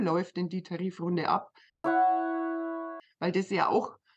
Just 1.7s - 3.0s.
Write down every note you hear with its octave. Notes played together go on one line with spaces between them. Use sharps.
E4 C#5 F#5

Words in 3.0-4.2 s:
Weil das ja auch